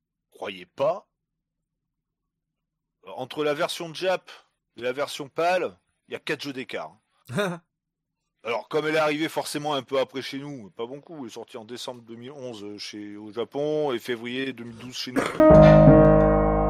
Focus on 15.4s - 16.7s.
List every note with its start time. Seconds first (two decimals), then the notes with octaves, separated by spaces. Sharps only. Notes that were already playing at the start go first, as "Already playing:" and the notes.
Already playing: D#4
15.50 G#1
15.87 D#3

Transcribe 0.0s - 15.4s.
croyait pas, euh, entre la version Jap et la version PAL, il y a 4 jeux d'écart. Alors, comme elle est arrivée forcément un peu après chez nous, pas beaucoup, elle est sortie en décembre 2011 chez, au Japon et février 2012 chez nous.